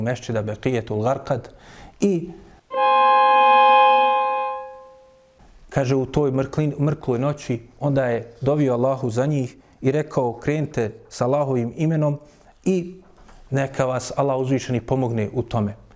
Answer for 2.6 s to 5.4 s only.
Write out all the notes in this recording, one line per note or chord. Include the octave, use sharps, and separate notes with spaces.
C5 G#5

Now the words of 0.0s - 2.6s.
mešćida Bekije tul i